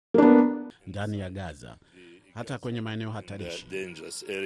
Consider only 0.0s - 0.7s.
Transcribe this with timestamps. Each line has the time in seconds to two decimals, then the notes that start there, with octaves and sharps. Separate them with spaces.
0.14 A#3
0.18 D4
0.22 B3